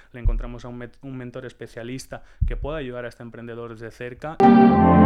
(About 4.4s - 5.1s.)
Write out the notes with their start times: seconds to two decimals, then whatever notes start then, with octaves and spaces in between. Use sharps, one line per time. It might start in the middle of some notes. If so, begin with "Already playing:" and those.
Already playing: D2 C3 G3 A#3 G4
4.73 F2 D3 A3 C4